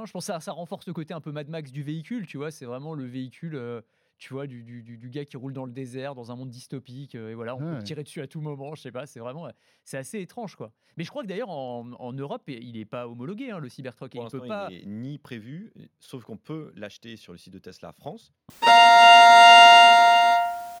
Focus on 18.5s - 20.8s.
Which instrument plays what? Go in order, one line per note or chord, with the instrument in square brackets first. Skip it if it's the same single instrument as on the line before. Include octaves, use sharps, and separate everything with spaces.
[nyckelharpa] F5 A#5